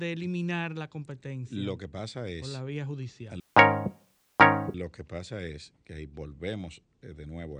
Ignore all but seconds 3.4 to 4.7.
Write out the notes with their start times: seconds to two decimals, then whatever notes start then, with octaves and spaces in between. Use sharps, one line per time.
3.56 G#2 D#3 C#4 A#4 C#5
4.40 G#2 D#3 C#4 A#4 C#5